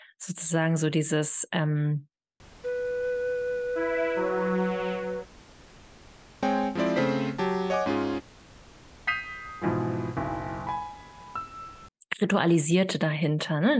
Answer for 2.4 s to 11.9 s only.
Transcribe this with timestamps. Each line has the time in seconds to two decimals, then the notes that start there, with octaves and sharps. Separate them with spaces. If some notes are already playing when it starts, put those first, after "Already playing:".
2.64 B4
3.75 E4
4.16 F#3
6.42 G#3 C4 C#5 G5 G#5
6.75 F3 G#3 C4 E4 D5
6.96 C#3 A3 C4 C5 B6
7.38 F#3 G4 A5
7.70 C#5 D#5 F#5 G#5 D6
7.86 G#2 C#4 F4 G#4
9.07 D#6 G6 B6 C7 D#7 F7
9.62 G#2 B2 E3 F3
10.17 F#1 B1 E4
10.67 G#5 B5
11.35 E6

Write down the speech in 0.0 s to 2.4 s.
sozusagen so dieses ähm,